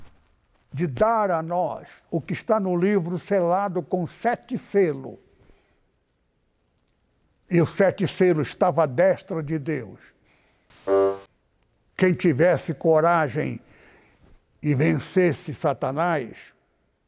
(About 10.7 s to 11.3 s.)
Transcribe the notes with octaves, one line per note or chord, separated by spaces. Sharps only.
G2